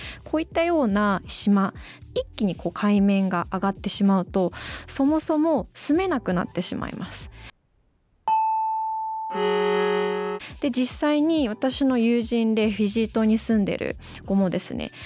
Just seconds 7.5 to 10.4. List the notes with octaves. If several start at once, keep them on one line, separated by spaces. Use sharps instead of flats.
A5
F#3 G#4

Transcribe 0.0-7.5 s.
こういったような島一気にこう海面が上がってしまうとそもそも住めなくなってしまいます。